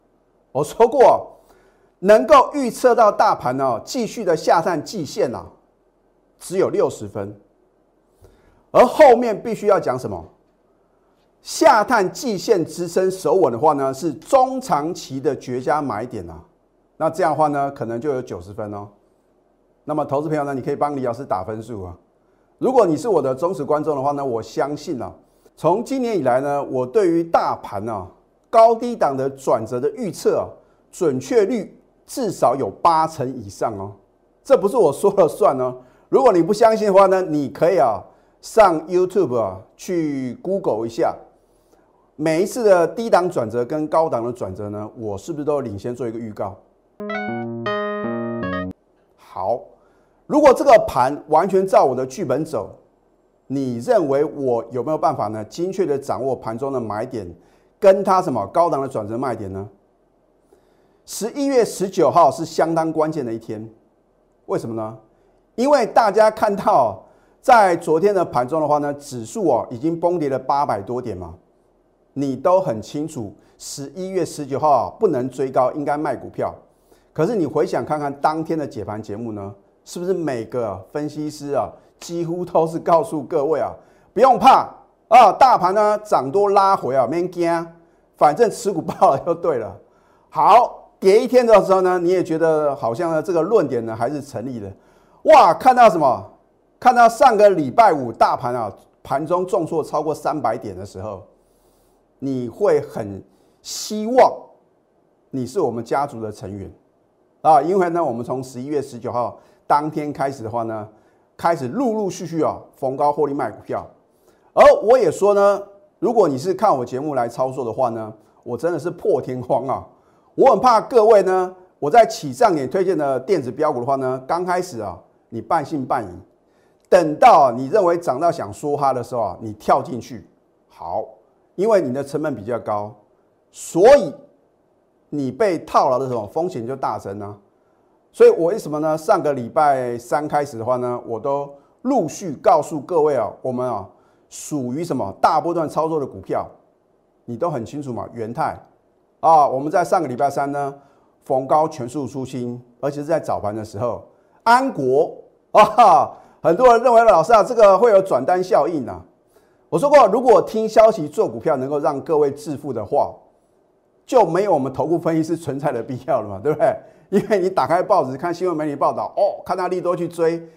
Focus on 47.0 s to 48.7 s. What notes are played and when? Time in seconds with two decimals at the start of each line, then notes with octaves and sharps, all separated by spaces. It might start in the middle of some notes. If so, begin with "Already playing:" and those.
Already playing: G#3
47.10 E5
47.15 F#5
47.28 A#2
47.66 G#3 D#5
48.04 A#2
48.42 F#2 C#5
48.53 D#5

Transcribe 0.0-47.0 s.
我说过，能够预测到大盘呢继续的下探季线啊，只有六十分，而后面必须要讲什么？下探季线支撑守稳的话呢，是中长期的绝佳买点啊。那这样的话呢，可能就有九十分哦。那么，投资朋友呢，你可以帮李老师打分数啊。如果你是我的忠实观众的话呢，我相信啊，从今年以来呢，我对于大盘啊高低档的转折的预测啊，准确率至少有八成以上哦。这不是我说了算哦。如果你不相信的话呢，你可以啊 上 YouTube 啊去 Google 一下，每一次的低档转折跟高档的转折呢，我是不是都领先做一个预告？